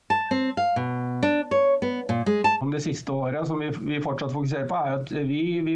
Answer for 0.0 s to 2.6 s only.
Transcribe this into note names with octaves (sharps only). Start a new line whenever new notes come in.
A5
C4
F5
B2
D4
C#5
B3
A#2
G#3
A5